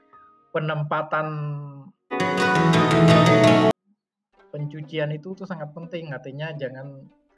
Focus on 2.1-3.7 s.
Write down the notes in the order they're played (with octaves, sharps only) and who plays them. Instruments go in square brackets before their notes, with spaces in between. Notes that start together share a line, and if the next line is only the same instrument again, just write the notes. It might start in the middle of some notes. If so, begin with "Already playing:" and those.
Already playing: [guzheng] B3 C#4 F#4 G#4 B4
F#3
B3 F#4 B4
E2
B2 A3 D#4
E2
B2 A3 D#4
F#3
A3 C#4